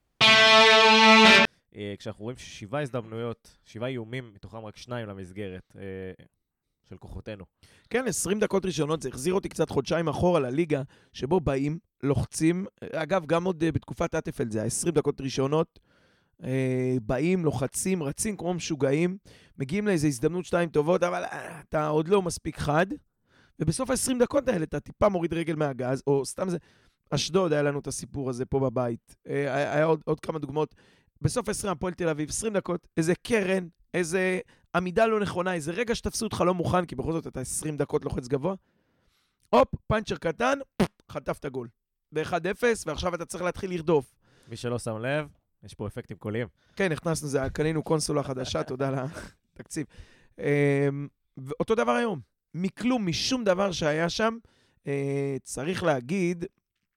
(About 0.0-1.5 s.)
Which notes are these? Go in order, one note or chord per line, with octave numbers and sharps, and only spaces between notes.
A3
G3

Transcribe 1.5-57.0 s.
uh, כשאנחנו רואים ששבעה הזדמנויות, שבעה איומים, מתוכם רק שניים למסגרת. של כוחותינו. כן, 20 דקות ראשונות, זה החזיר אותי קצת חודשיים אחורה לליגה, שבו באים, לוחצים, אגב, גם עוד uh, בתקופת אטפלד זה היה 20 דקות ראשונות, uh, באים, לוחצים, רצים כמו משוגעים, מגיעים לאיזו הזדמנות שתיים טובות, אבל uh, אתה עוד לא מספיק חד, ובסוף ה-20 דקות האלה אתה טיפה מוריד רגל מהגז, או סתם זה... אשדוד, היה לנו את הסיפור הזה פה בבית. היה, היה עוד, עוד כמה דוגמאות. בסוף 20, הפועל תל אביב, 20 דקות, איזה קרן, איזה עמידה לא נכונה, איזה רגע שתפסו אותך לא מוכן, כי בכל זאת אתה 20 דקות לוחץ גבוה. הופ, פאנצ'ר קטן, חטפת גול. ב-1-0, ועכשיו אתה צריך להתחיל לרדוף. מי שלא שם לב, יש פה אפקטים קוליים. כן, הכנסנו זה, קנינו קונסולה חדשה, תודה על התקציב. אמ, דבר היום, מכלום, משום דבר שהיה שם, אה, צריך להגיד,